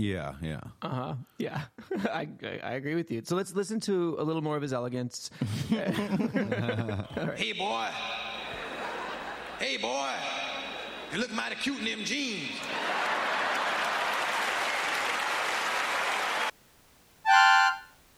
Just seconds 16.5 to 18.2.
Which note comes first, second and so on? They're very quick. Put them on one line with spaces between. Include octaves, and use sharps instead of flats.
A5 G5 F#6 C6 F6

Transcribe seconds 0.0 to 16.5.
Yeah, yeah. Uh huh. Yeah, I, I I agree with you. So let's listen to a little more of his elegance. Hey boy, hey boy, you look mighty cute in them jeans.